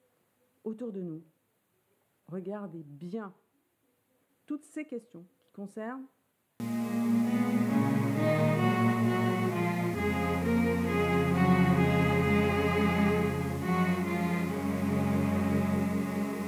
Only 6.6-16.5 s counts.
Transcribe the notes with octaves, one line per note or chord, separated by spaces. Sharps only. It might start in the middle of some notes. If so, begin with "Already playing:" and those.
Already playing: A#2 G#3
A#3
B3
C#3 C#4
D#3 D#4
F#3 F#4
F#3 F#4
F3 F4
F2 C#3 F3 G#3 G#4
A#3 A#4
G#3 G#4
F#3 F#4
G#3 G#4
G#3 G#4
F#2 F3 F#3 G#3 F#4
F3 F4
C#3 C#4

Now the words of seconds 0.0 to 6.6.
autour de nous. Regardez bien toutes ces questions qui concernent